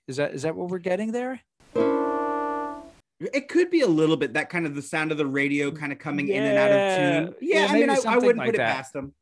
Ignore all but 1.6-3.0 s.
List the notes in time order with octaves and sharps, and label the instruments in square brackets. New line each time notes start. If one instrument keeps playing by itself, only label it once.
[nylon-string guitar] C#4 E4 C5 [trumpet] D4 [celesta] A#4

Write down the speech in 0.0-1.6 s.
Is that is that what we're getting there?